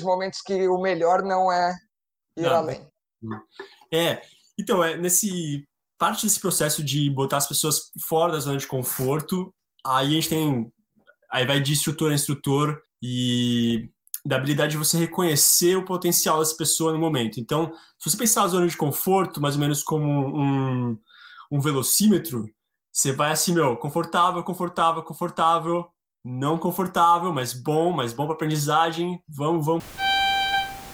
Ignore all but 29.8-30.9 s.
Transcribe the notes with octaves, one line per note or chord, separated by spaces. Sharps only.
G5